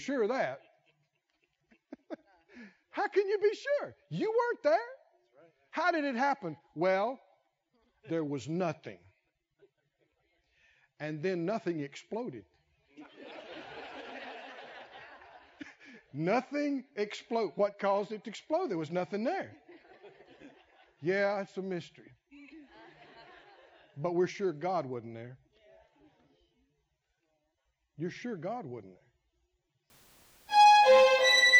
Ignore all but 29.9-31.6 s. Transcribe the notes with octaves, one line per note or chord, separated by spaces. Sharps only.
G#5
C5
B6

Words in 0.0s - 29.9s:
sure of that. How can you be sure? You weren't there. How did it happen? Well, there was nothing. And then nothing exploded. nothing exploded. What caused it to explode? There was nothing there. Yeah, it's a mystery. But we're sure God wasn't there. You're sure God wasn't